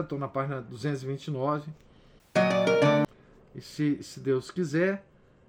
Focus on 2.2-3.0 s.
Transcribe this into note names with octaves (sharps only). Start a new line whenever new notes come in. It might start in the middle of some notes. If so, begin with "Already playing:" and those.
A#2 F#3 D#5
D5
A#4
D3 A3 D5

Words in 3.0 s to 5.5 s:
E se, se Deus quiser,